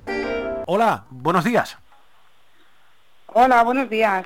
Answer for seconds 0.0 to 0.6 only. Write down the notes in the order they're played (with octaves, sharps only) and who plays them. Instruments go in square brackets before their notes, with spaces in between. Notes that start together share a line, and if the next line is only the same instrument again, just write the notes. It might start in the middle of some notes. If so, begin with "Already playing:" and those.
[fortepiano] A#3 D4 [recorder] G4
[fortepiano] C4 E4 [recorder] A#4
[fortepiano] E4 G4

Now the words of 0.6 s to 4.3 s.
Hola, buenos días. Hola, buenos días.